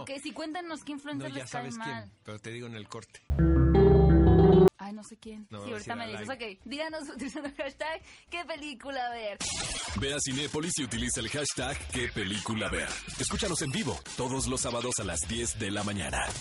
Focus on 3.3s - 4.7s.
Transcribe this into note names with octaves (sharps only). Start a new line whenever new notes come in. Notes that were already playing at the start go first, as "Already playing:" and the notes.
Already playing: C#2
E3
C3
G#3 G4
C#2
E3
G2 F#4
F#3 G4
F#4